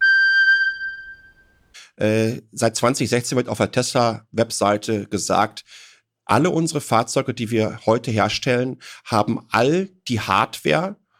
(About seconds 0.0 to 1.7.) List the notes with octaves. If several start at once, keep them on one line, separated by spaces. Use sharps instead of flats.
G6